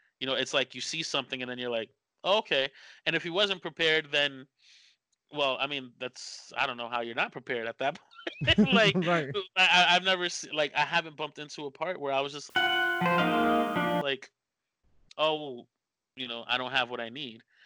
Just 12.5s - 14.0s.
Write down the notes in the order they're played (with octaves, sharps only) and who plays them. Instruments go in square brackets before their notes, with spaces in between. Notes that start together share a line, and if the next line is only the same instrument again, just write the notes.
[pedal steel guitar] F4 F#5
F3 C5
G#3 A#3 D#4 D#5 F5
F3 D4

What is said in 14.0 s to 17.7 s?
like, "Oh, you know, I don't have what I need."